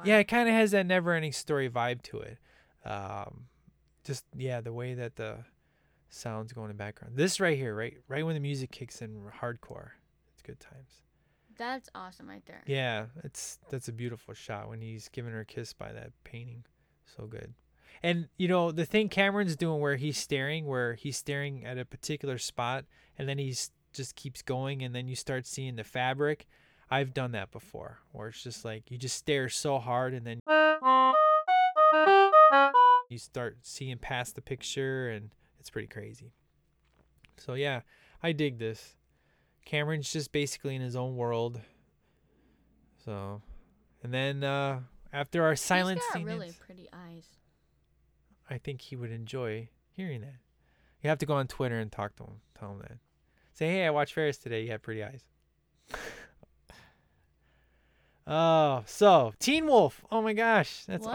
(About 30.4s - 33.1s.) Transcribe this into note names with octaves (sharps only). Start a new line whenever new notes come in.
D#4
C4
D#5
F#5
D#5
D#4
G4
D#5
C#4
B4